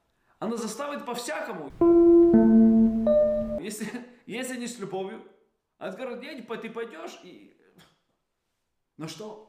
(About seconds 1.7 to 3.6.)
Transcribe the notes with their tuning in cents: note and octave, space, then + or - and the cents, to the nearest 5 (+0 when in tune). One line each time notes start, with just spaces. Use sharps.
F4 -45
A3 +30
D5 +40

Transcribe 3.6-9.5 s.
если, если не с любовью. Она говорит, нет, ты пойдешь и... Но что,